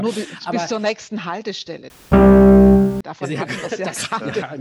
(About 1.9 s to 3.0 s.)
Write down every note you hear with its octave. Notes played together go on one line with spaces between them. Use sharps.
C2 G3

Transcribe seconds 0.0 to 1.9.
Nur bis zur nächsten Haltestelle.